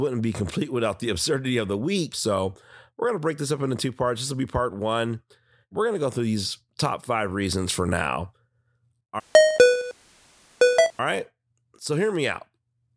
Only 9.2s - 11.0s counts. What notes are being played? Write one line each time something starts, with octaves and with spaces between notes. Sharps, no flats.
D#5
B4
B4
E5